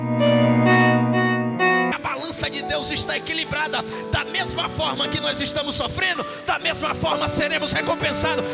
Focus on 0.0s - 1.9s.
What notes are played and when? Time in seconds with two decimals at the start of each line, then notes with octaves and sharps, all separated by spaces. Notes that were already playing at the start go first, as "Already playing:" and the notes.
Already playing: B2 A#3 D#4
0.20 D5
0.66 F#4
1.13 F#4
1.58 F3 B3 F#4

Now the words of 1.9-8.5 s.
a balança de Deus está equilibrada. Da mesma forma que nós estamos sofrendo, da mesma forma seremos recompensados.